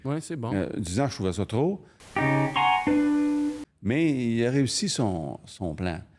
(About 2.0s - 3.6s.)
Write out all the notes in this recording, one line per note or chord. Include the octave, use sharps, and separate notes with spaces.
C#3 D#4 G4
F#5 G#5 A#5 C6 C#6
D4 B4